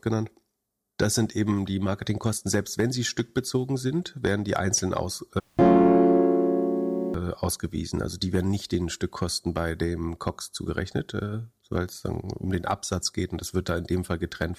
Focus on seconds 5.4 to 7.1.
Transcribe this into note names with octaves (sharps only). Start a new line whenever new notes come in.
F#3 A3 C#4 F4